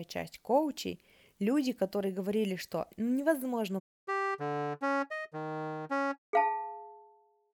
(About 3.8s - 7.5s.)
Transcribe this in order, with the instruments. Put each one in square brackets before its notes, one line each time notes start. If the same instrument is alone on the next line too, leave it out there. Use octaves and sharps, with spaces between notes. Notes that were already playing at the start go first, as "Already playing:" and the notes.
[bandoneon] G4
D3
C#4
D#5
D#3
C#4
[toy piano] G#4 F5 A5